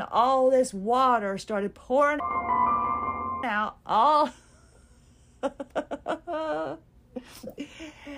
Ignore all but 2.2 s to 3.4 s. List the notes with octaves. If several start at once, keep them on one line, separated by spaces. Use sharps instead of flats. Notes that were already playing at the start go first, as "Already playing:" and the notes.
Already playing: F5 C6 D6
C6
B5
D6
C6
C6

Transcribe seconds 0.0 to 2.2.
all this water started pouring